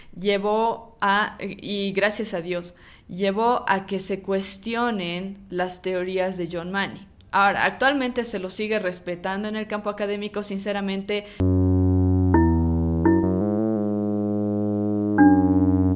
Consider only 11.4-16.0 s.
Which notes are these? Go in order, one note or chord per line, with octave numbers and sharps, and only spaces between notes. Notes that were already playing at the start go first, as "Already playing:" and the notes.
Already playing: F#2
E2 E4
F#2 E4
F#2
G#2
A2
G#2
F#2 D4